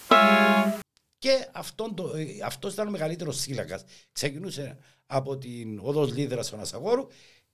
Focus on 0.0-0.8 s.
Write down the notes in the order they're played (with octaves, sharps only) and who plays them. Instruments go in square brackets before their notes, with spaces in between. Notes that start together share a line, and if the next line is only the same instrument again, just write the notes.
[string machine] G3 G#3 [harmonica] F4 C#5 G#5 [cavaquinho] E5